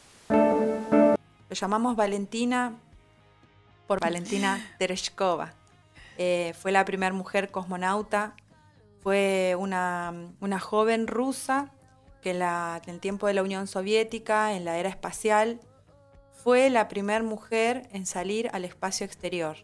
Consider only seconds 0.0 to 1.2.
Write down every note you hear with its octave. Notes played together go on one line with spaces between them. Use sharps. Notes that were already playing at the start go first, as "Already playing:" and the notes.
A3 D4 A4
A3 D4 A4